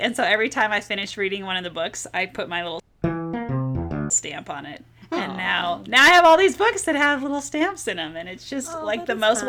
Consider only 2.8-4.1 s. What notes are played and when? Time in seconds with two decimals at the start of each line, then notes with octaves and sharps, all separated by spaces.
3.04 E3
3.33 A#3
3.49 C3
3.75 E2
3.91 D2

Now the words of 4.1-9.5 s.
stamp on it. And now, now I have all these books that have little stamps in them, and it's just oh, like the most fun.